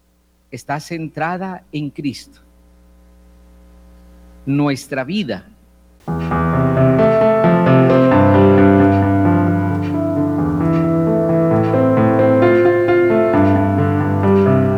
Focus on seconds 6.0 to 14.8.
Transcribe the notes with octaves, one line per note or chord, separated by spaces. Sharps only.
E2
E2
C3
C3
A3
A3
F3
C3
C4
G2
G3
G2
G2
G2
F3
F3
D3
E4
D3
E2
E3
E3
A3
E3
A2
C4
A2
C4
F4
F4
F4
A3
G2
G2
D3
G2
G3
C3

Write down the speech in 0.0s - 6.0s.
está centrada en Cristo. Nuestra vida